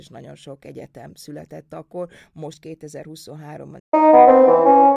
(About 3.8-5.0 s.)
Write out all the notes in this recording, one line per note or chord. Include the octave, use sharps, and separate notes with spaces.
D#4
B3
C4
E3
C#4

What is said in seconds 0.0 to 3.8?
és nagyon sok egyetem született akkor, most 2023-ban